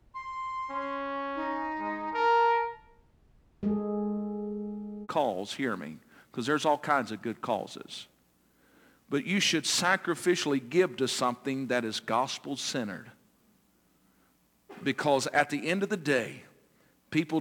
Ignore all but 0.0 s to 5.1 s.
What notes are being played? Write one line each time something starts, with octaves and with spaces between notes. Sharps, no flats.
C6
C#4
D#4
G#3
A#4 A5
G#3 G#4 A4